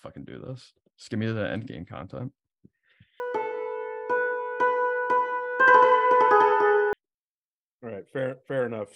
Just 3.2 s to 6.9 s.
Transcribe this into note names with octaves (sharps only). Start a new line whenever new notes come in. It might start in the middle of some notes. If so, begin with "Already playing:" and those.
Already playing: B4
A4
B4
B4
B4
C5
B4
A4
B4
B4
A4
G#4
A4
G#4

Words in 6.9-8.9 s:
All right, fair fair enough.